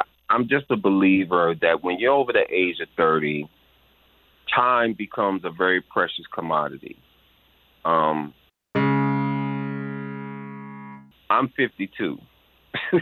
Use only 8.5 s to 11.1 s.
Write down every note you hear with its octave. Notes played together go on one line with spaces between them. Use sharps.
C#3 G#3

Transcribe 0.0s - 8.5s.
I'm just a believer that when you're over the age of 30, time becomes a very precious commodity. Um,